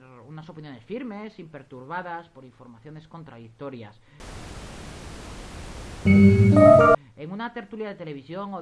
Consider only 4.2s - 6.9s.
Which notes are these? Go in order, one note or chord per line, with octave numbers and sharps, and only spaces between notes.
G2 G3 C#7
A2
D4 D#5
C3 E5
A#4 D#5 D6 F6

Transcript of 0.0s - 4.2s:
unas opiniones firmes, imperturbadas por informaciones contradictorias.